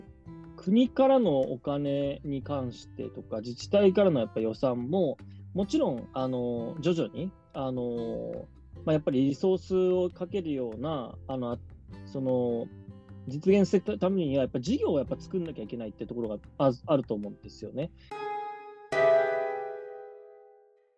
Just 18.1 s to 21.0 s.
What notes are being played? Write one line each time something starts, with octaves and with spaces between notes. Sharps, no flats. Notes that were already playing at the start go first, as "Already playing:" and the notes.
G#4
G4 G#4 B4 D#5 E5 G5